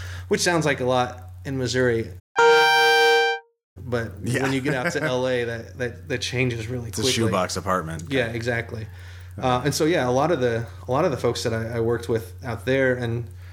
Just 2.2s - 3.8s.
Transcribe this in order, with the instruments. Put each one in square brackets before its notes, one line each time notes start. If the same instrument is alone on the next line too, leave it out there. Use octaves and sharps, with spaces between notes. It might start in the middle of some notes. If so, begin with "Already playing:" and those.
[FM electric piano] A#4 [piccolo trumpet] G5